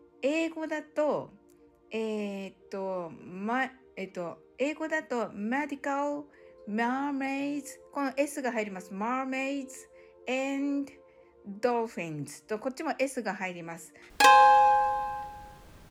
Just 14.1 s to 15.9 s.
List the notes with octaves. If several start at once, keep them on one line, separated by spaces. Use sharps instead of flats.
C5 G#5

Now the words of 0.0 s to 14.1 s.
英語だと、えー、っと、ま、えっと、英語だと medical mermaids この S が入ります。mermaids and dolphins とこっちも S が入ります。